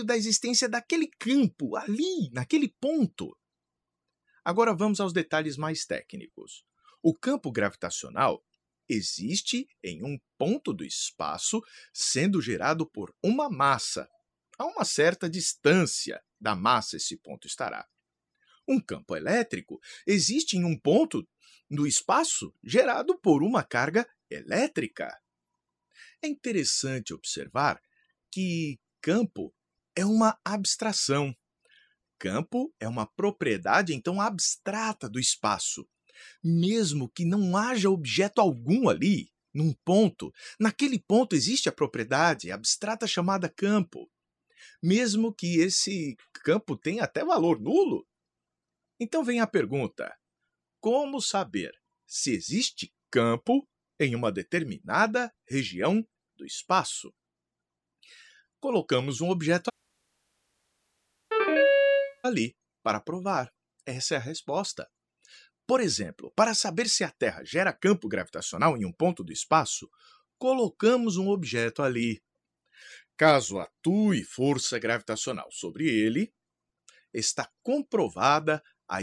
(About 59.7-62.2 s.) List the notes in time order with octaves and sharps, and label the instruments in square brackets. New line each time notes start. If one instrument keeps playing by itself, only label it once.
[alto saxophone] A4
G4
D#4
C#5